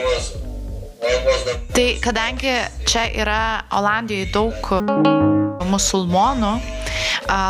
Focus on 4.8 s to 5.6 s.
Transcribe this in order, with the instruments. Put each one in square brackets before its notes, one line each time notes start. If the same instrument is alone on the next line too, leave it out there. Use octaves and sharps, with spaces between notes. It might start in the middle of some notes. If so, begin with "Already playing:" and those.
Already playing: [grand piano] G#3
[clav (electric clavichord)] C#4
[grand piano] D#3
[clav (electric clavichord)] C#4
[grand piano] G#2